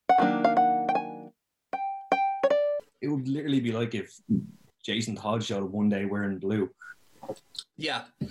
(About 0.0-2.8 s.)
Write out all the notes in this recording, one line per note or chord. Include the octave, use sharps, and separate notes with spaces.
F#5
D#3 F#3 A#3 D4
F5
F#5
G5
G#5
G5
G5
C#5
D5